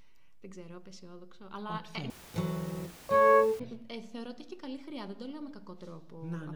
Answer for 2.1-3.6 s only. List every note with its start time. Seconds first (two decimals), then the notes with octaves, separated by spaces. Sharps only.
2.34 D2 E3 F#3
3.11 A3 A4 C#5